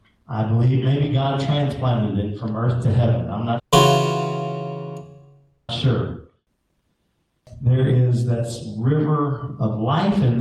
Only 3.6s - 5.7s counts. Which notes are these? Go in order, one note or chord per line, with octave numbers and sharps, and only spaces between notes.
C#3 E3 F4 F#4